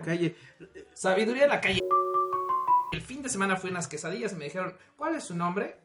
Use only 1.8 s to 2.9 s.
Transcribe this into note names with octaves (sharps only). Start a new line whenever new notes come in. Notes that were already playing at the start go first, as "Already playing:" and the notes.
Already playing: F#4 A#4 C#5
D6
D6
C#6
C6
B5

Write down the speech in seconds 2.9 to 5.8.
El fin de semana fui a unas quesadillas y me dijeron, ¿cuál es su nombre?